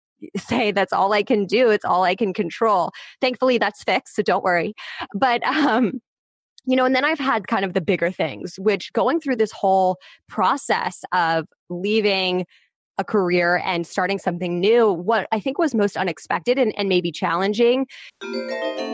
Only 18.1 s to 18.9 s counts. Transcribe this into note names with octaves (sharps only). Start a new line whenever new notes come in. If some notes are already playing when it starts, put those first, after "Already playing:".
A#3 B3 F4 G4
C5 D5
A#4 C5 C#5 E5 A5 C6
D#4 G4 C5 D#5
A#3 C#4 A4 E5 F#5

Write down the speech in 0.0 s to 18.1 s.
say that's all I can do. It's all I can control. Thankfully, that's fixed. So don't worry. But, um, you know, and then I've had kind of the bigger things, which going through this whole process of leaving a career and starting something new, what I think was most unexpected and, and maybe challenging